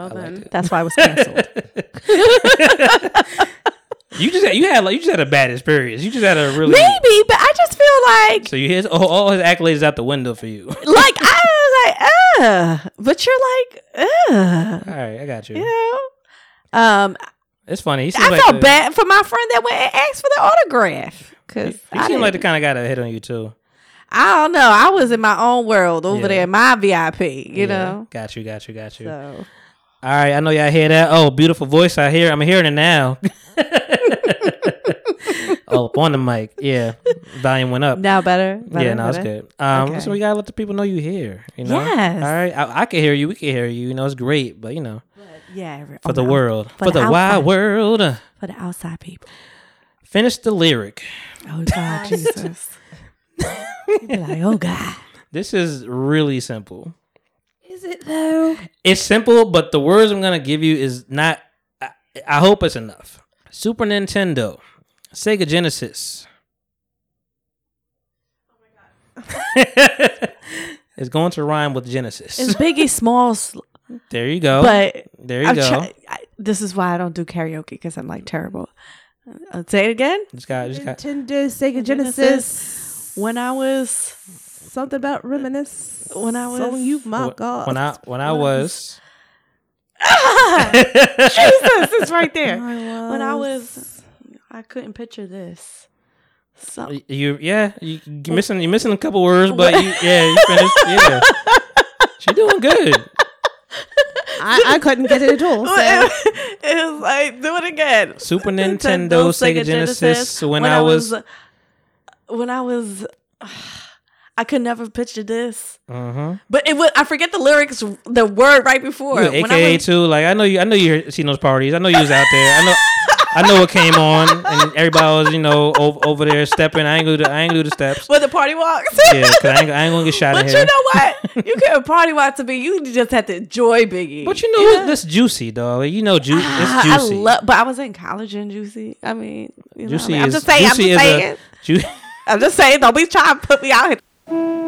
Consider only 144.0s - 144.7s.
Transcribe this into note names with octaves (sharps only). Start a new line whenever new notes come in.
E4